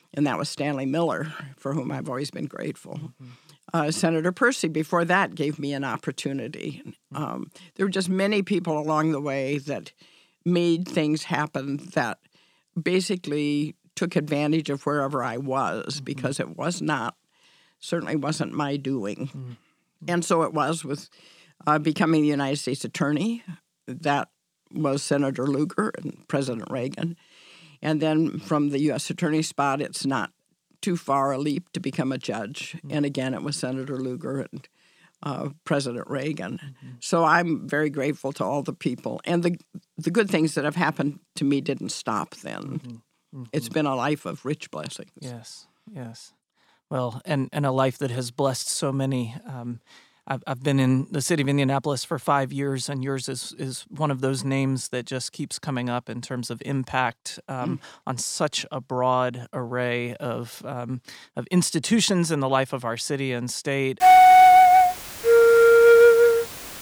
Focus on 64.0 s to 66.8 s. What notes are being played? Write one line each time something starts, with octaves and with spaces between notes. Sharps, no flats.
F#5
A#4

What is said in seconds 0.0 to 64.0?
And that was Stanley Miller, for whom I've always been grateful. Mm-hmm. Uh, Senator Percy, before that, gave me an opportunity. Mm-hmm. Um, there were just many people along the way that made things happen that basically took advantage of wherever I was mm-hmm. because it was not, certainly wasn't my doing. Mm-hmm. And so it was with uh, becoming the United States Attorney. That was Senator Lugar and President Reagan. And then from the U.S. Attorney spot, it's not too far a leap to become a judge. Mm-hmm. And again, it was Senator Lugar and uh, President Reagan. Mm-hmm. So I'm very grateful to all the people. And the, the good things that have happened to me didn't stop then. Mm-hmm. mm-hmm. It's been a life of rich blessings. Yes, yes. Well, and, and a life that has blessed so many. Um, I've, I've been in the city of Indianapolis for five years, and yours is, is one of those names that just keeps coming up in terms of impact um, mm. on such a broad array of um, of institutions in the life of our city and state.